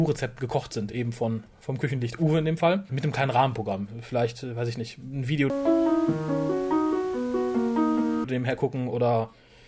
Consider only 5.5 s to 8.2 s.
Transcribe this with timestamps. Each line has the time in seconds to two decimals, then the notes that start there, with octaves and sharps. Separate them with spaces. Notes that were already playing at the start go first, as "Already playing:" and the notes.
Already playing: C#4
5.65 E4
5.86 D#4
6.08 D#3
6.28 C#4
6.49 F#4
6.71 D#4
6.92 F#4
7.13 B3
7.34 F#4
7.54 A#3
7.76 D#4
7.97 A#3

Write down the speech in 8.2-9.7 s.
nebenher gucken oder